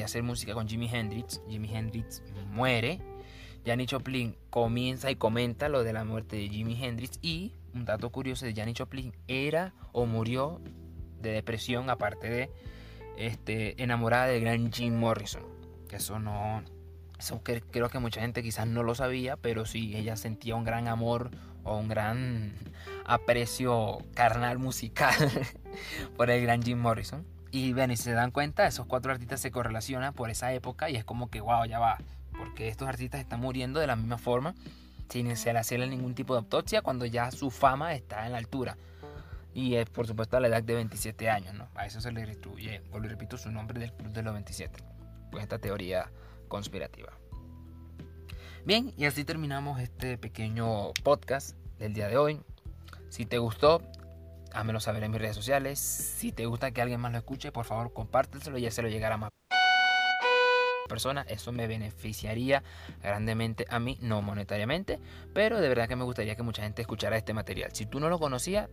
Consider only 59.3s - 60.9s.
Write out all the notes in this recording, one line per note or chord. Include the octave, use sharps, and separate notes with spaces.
F#5
B4